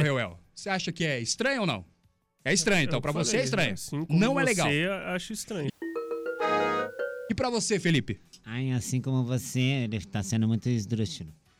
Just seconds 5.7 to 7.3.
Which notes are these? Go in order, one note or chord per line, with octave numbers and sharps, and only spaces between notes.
E4
A#4
A#4
B4
G#2 F3 A#3 D#4 G#4 A#4
B4
C5
B4 C#5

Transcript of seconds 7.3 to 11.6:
E pra você, Felipe? Ai, assim como você, ele tá sendo muito esdrúxulo.